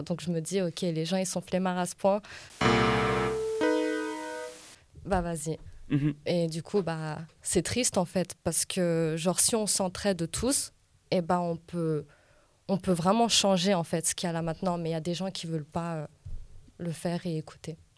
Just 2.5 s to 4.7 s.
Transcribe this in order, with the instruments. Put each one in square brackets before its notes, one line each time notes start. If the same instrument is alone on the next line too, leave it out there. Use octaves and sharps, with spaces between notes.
[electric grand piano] C2 A#2 [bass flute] A4
[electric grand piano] D#4 B4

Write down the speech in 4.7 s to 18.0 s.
bah vas-y. Mhm. et du coup bah c'est triste en fait parce que genre si on s'entraide tous et ben on peut on peut vraiment changer en fait ce qu'il y a là maintenant. Mais il y a des gens qui veulent pas le faire et écouter